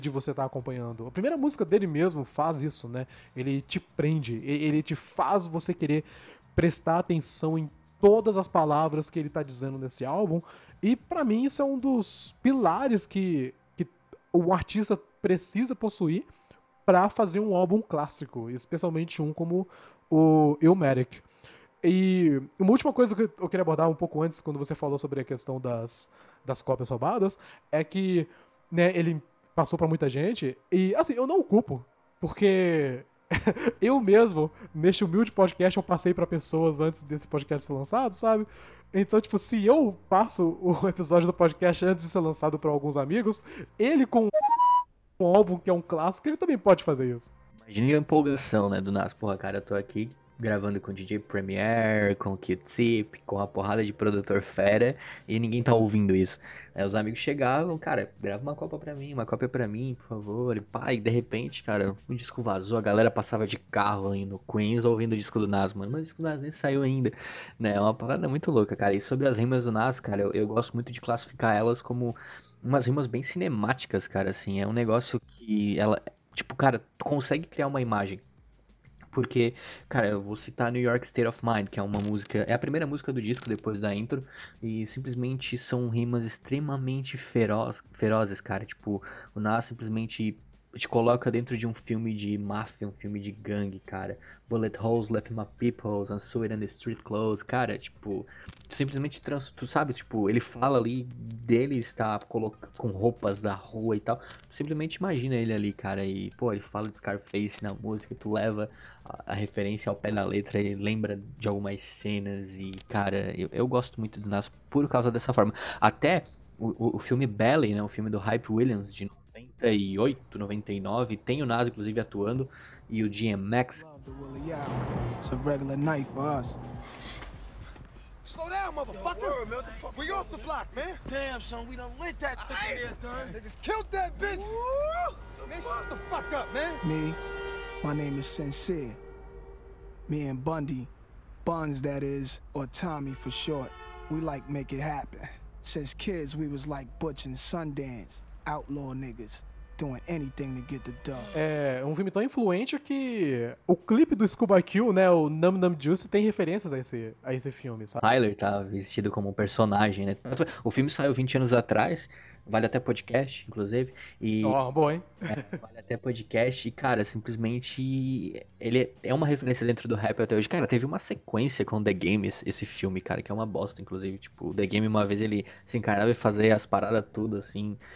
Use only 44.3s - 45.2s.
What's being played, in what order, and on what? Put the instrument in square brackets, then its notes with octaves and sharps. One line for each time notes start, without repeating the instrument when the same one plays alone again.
[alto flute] D#5
G#5
A#5
B5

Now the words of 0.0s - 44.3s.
de você estar tá acompanhando. A primeira música dele mesmo faz isso, né, ele te prende, ele te faz você querer prestar atenção em todas as palavras que ele está dizendo nesse álbum, e para mim isso é um dos pilares que, que o artista precisa possuir para fazer um álbum clássico, especialmente um como o Ilmatic. E uma última coisa que eu queria abordar um pouco antes, quando você falou sobre a questão das, das cópias roubadas, é que né, ele passou para muita gente, e assim, eu não o culpo, porque eu mesmo, neste humilde podcast, eu passei para pessoas antes desse podcast ser lançado, sabe? Então, tipo, se eu passo o episódio do podcast antes de ser lançado para alguns amigos, ele com